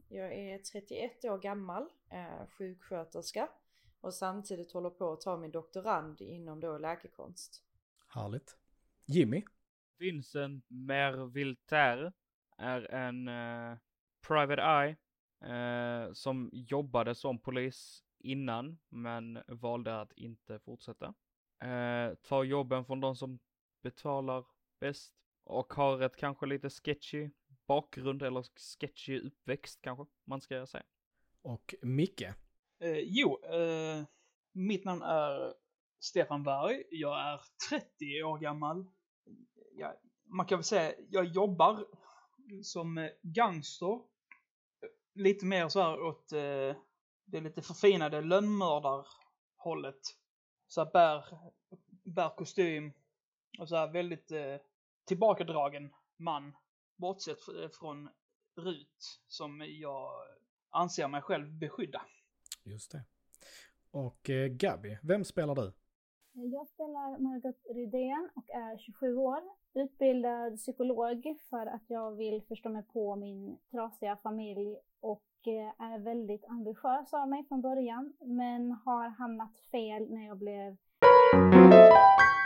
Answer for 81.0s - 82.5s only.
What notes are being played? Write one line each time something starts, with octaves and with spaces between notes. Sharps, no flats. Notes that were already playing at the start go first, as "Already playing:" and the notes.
A#4 B4 C#5 B5
F#2
F#3 B3 C4 F4
A4 C5 D#5 E5
G5 B5
C#6 G6 B6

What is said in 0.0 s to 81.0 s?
Jag är 31 år gammal, är sjuksköterska och samtidigt håller på att ta min doktorand inom då läkekonst. Härligt. Jimmy? Vincent Mervilter är en uh, private eye uh, som jobbade som polis innan, men valde att inte fortsätta. Uh, tar jobben från de som betalar bäst och har ett kanske lite sketchy bakgrund eller sketchy uppväxt kanske man ska säga. Och Micke? Eh, jo, eh, mitt namn är Stefan Berg. Jag är 30 år gammal. Jag, man kan väl säga, jag jobbar som gangster. Lite mer så här åt eh, det lite förfinade lönnmördarhållet. Så här bär, bär kostym och så här väldigt eh, tillbakadragen man. Bortsett från Rut, som jag anser mig själv beskydda. Just det. Och eh, Gabi, vem spelar du? Jag spelar Margot Rydén och är 27 år. Utbildad psykolog för att jag vill förstå mig på min trasiga familj eh, Eh, är väldigt ambitiös av mig från början men har hamnat fel när jag blev